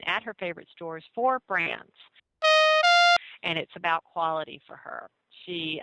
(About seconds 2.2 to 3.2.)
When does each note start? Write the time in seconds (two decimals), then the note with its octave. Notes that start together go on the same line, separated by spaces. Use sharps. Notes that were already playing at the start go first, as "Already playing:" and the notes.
2.43 D#5
2.83 F5